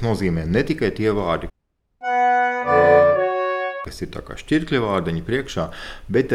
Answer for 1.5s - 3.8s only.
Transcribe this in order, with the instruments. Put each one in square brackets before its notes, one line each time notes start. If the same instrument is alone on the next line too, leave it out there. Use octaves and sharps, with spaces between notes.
[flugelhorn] B3 [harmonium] F#5
[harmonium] F2 D3 D5 [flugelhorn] B3
[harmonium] F#4 [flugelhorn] C#5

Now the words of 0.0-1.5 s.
nozīmē ne tikai tie vārdi,